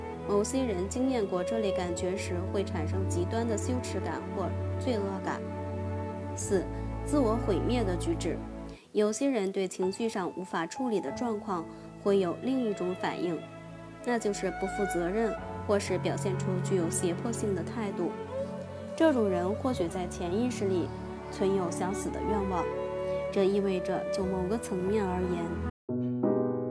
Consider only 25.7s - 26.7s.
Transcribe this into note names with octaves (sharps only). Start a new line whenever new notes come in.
B2
G#3 B3 D#4 G4